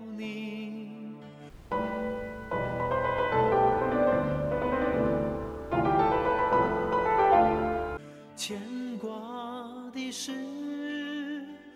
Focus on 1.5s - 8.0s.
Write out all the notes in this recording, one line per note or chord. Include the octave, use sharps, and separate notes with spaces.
A2 G3 B4 B5
E2 B2 G3 B4 B5
B5
C5 C6
B4 B5
B4 B5
C2 B2 A3 A4 A5
G4 G5
B3 B4
C4 C5
D4 D5
C5
D2 D3 G3 D4 D5
B3 B4
B3 B4
C4 C5
D4 D5
D2 C3 E3 A3
D2 C3 E3 G3 F4 F5
G4 G5
A4 A5
B4 B5
B4 B5
B4 B5
C2 C3 F3 A3 B4 B5
B4 B5
A4 A5
G4 G5
D2 D3 A3 F4 F5